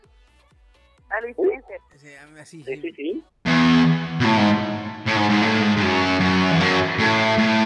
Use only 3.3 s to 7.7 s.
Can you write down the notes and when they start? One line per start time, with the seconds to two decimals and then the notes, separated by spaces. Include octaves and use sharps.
3.46 E2
4.20 B2
4.25 A2
4.38 G#2
5.07 A2
5.17 G#2
5.30 G#2
5.42 A2
5.62 G#2
5.77 G#2
5.81 F#2
6.20 F#2
6.51 E2
6.60 F#2
6.99 A2
7.38 A2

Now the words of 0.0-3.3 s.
A Luis así, Sí, sí, sí.